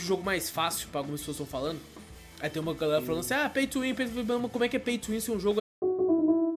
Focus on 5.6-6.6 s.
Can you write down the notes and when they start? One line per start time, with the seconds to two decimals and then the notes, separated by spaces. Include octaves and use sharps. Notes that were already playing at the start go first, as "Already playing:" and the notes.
5.82 F#4
5.99 F#4
6.08 E4
6.18 D#4
6.28 E4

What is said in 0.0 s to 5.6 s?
o jogo mais fácil, pra algumas pessoas estão falando. Aí tem uma galera falando assim, ah, pay to win, pay to win, mas como é que é pay to win se um jogo